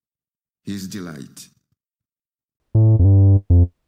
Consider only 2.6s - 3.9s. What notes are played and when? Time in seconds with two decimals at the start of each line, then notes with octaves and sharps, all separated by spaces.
2.75 A2
2.99 F2
3.05 G2
3.50 F2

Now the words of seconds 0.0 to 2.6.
His delight.